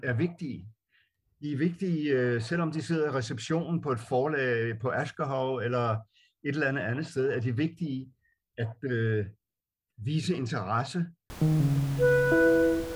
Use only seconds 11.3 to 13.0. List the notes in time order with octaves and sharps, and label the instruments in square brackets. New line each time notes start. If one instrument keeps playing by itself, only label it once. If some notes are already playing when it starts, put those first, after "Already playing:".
[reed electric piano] D#3
C#3
[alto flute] B4
[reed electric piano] E4